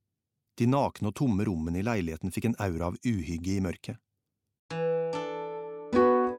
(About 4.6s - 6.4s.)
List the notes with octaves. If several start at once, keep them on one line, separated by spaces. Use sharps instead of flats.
E3
D4 A4
B3 F#4 B4 G#5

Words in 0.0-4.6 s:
De nakne og tomme rommene i leiligheten fikk en aura av uhygge i mørket.